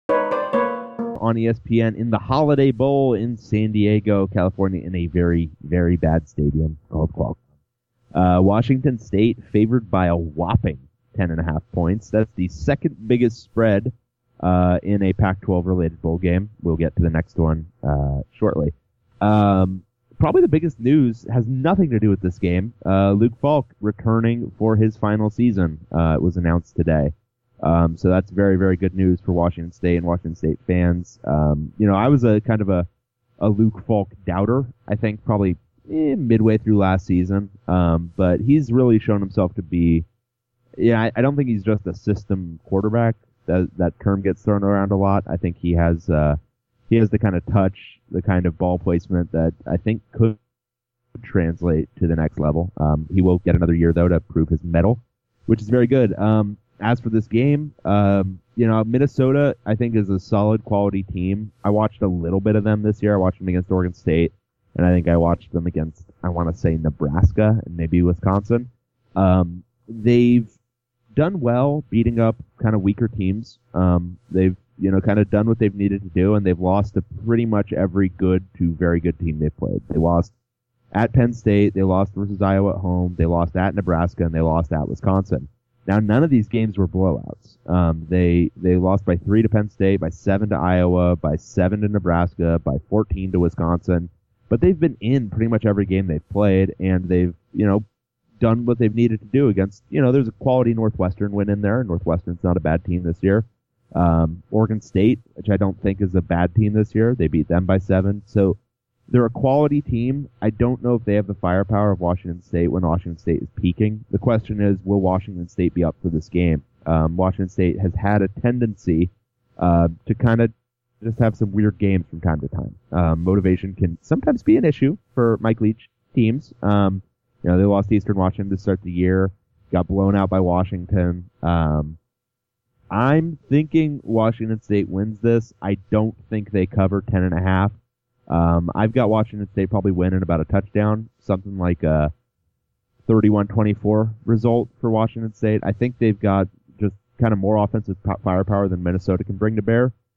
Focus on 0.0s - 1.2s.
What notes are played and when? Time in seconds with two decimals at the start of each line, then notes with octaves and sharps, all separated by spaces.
0.09 D#4 B4 C#5
0.31 C5 D5
0.53 A#3 B4 C#5
0.99 A#3